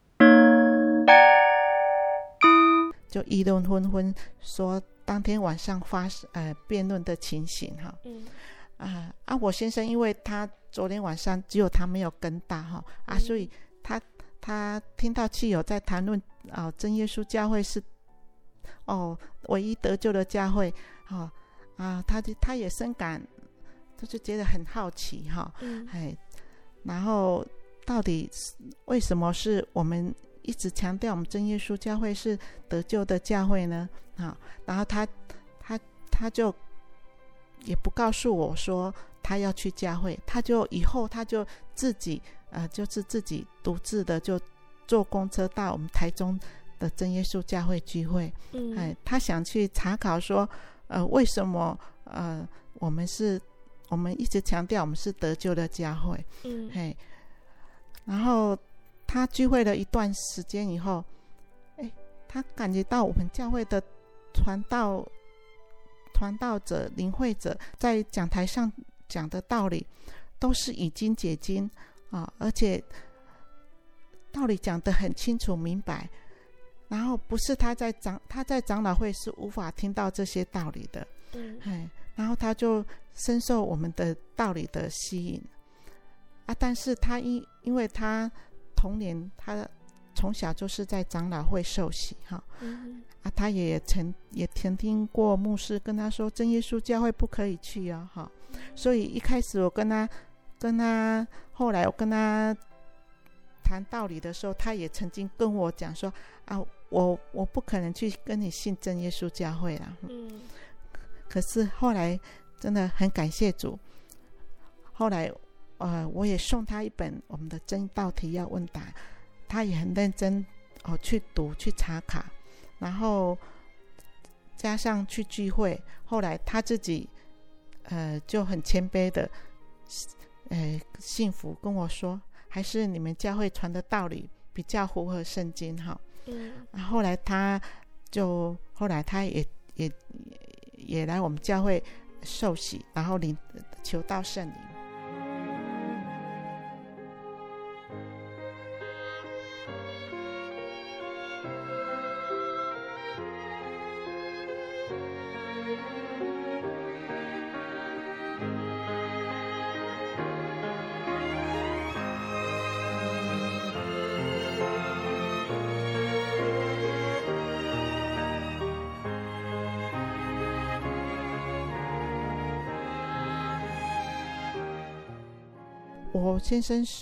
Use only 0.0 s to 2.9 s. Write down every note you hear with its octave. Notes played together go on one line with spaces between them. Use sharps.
A#3 D#4 C#5 G#6
D5 F#5 G5 A#5 G#6 C#7
E4 D#6 D7